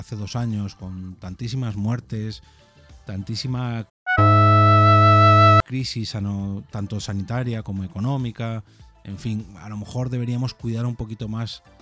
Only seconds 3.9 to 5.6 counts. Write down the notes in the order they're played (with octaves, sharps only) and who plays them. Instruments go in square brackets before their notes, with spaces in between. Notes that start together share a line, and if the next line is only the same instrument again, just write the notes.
[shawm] F#5
[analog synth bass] G#2 [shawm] E5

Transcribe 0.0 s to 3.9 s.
hace dos años, con tantísimas muertes, tantísima